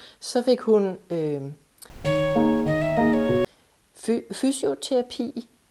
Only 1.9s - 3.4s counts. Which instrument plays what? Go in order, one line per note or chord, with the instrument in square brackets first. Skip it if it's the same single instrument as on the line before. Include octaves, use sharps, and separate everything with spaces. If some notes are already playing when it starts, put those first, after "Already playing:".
[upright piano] D#3 [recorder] C#5
[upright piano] A#3 D#4 G#4
[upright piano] D#3 [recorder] D#5
[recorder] E5
[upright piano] A#3 D#4 G#4 [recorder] D#5
[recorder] C#5
[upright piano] B2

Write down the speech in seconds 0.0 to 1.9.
så fik hun øh,